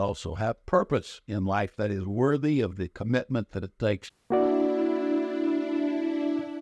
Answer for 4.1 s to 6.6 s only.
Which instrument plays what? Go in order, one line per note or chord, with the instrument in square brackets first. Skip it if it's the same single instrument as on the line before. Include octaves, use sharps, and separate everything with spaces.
[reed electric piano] A#3 F#4 D5 [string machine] D4 E4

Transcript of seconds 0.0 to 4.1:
also have purpose in life that is worthy of the commitment that it takes